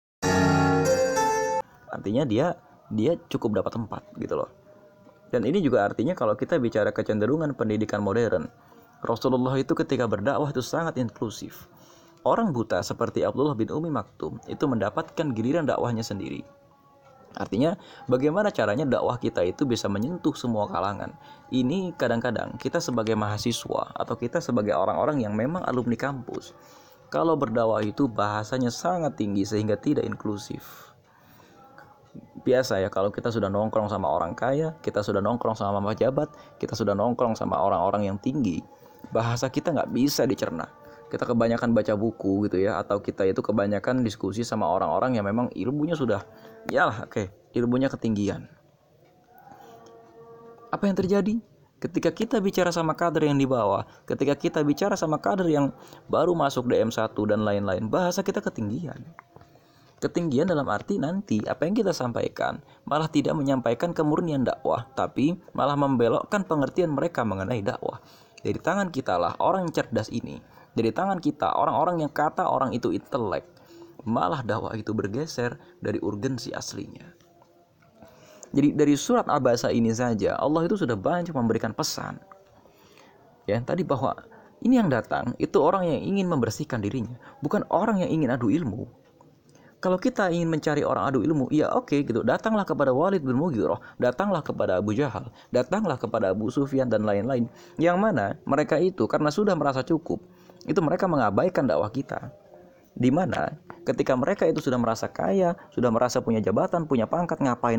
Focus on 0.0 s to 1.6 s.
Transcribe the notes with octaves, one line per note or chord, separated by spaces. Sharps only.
F#2 D#3 A3 C#4
C5
A4